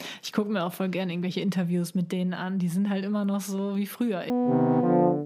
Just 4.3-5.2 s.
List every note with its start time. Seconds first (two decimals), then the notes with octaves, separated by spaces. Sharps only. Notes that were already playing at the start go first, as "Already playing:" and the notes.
Already playing: B3
4.45 C3 D#3
4.82 D3 F3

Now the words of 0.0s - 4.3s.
ich gucke mir auch voll gerne irgendwelche Interviews mit denen an. Die sind halt immer noch so wie früher Mhm.